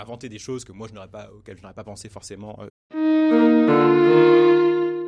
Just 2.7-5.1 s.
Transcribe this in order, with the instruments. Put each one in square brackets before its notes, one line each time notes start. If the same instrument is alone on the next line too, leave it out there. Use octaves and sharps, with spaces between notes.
[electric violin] D#4
[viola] A#3
[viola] D3 [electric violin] F4
[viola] D#3